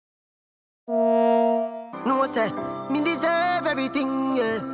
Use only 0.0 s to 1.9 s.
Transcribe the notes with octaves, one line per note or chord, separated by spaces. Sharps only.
A#3 E5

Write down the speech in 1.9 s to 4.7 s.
No say, me deserve everything, yeah.